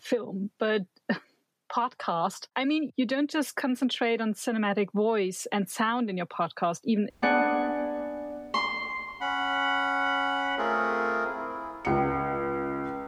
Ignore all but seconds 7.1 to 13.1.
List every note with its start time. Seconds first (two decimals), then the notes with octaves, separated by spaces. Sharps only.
7.22 B3 D4 G#4 D5 F#5 G#5
8.54 C6
9.21 C#4 F#5 B5
10.58 A3 C4 F4 G#4 A#4
11.27 E4
11.85 C#2 C#7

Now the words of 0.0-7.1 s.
film. But podcast. I mean, you don't just concentrate on cinematic voice and sound in your podcast, even